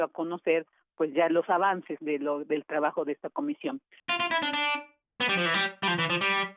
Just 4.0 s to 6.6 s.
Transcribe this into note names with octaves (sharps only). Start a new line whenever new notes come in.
F4
F4
E4
D4
D4
B3
G3
F3
E3
G3
G3
F3
E3
F3
G3